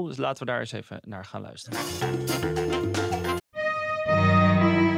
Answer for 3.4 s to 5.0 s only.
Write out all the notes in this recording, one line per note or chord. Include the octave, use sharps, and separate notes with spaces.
D#5
G2 D#3 F#3 D#5
E4